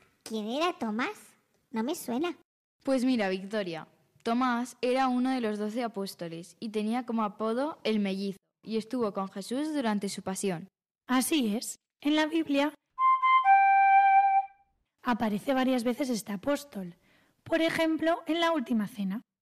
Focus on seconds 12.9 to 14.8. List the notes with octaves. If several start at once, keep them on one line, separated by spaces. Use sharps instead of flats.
C6
C6
G5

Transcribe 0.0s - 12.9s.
¿Quién era Tomás? No me suena. Pues mira, Victoria, Tomás era uno de los doce apóstoles y tenía como apodo el mellizo y estuvo con Jesús durante su pasión. Así es. En la Biblia